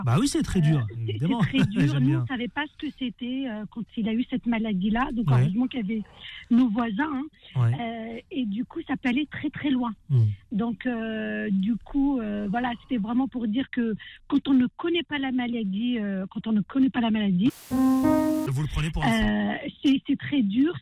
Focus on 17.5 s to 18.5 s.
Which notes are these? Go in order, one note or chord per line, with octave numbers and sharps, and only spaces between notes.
C4
D#4